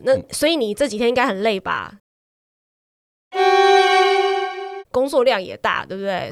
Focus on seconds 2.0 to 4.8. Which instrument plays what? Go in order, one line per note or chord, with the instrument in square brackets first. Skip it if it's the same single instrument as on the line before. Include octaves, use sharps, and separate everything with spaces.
[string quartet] F#4 G5 [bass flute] G4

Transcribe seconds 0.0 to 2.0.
那所以你这几天应该很累吧？